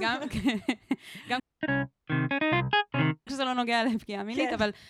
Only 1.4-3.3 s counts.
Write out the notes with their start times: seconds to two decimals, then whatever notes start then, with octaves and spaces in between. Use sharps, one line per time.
1.63 D#4
1.68 C2 C#4
2.10 C3 D#3
2.31 C#4
2.41 D#4
2.52 C2 F4
2.73 G#4
2.94 C3 C#4
2.99 D#3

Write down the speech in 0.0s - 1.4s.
גם, גם